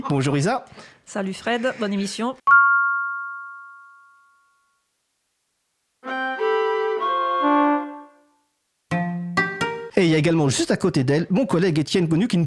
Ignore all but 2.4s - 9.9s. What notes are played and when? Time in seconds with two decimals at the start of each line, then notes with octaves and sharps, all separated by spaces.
2.47 C#6 F6
6.03 C4 G5
6.39 G4 A4 B5
7.00 F4 C5 C#6
7.43 D4
8.91 F3
9.37 G4
9.61 A#4